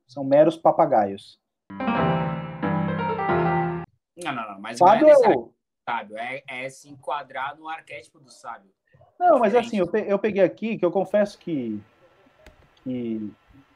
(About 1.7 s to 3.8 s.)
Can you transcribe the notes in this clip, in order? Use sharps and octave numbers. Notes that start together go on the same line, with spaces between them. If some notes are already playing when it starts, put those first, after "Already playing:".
Already playing: G2
C4
A#3
D2 C3 E3 C4
G2 E3
C5
A#4
A4
G4
E2 C3 F3 F4
F4
G4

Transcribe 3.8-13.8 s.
Não, não, não. Mas sábio não é sábio. É, é se enquadrar no arquétipo do sábio. Não, mas assim, eu, eu peguei aqui, que eu confesso que, que